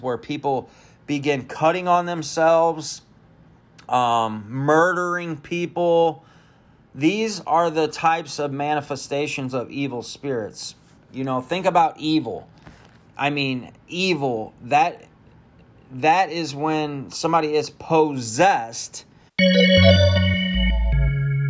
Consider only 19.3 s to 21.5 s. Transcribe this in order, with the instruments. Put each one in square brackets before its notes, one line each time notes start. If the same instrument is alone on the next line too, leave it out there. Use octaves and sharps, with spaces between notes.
[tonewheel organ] F#3 C#5
B4
C#5
F#2
E5
D5
F#3
A1
C#3